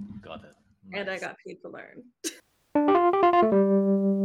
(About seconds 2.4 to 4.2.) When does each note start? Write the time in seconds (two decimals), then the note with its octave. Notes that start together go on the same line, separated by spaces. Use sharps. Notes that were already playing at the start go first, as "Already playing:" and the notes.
2.75 D4
2.88 G4
2.95 F4
3.13 G4
3.23 F4
3.33 F4
3.42 A3
3.52 G3